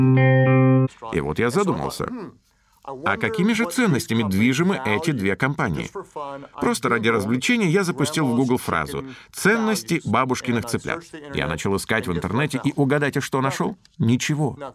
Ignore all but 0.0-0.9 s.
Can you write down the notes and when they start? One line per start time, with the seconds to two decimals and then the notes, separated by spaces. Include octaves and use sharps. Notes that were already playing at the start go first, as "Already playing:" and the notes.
Already playing: C3
0.17 C4
0.47 C3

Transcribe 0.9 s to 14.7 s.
И вот я задумался. А какими же ценностями движимы эти две компании? Просто ради развлечения я запустил в Google фразу «Ценности бабушкиных цыплят». Я начал искать в интернете и угадайте, что нашел? Ничего.